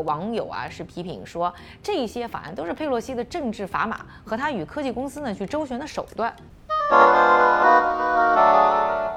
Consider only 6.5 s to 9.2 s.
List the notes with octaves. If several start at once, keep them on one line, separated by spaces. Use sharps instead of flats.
D#5
D5
G#3 B3 D4 F4 C#5
A#4
B4
C5
B4
A#3 D#4 F#4 B4
A#4
B4
A#4
F#3 A3 D4 A4
G#4
A4
A#4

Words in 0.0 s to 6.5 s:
网友啊是批评说，这些法案都是佩洛西的政治砝码和他与科技公司呢去周旋的手段。